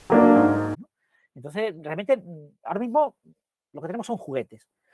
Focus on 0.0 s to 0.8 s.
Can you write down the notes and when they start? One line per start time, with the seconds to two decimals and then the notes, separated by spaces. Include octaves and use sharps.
0.10 F#3 A#3 D4
0.35 G#2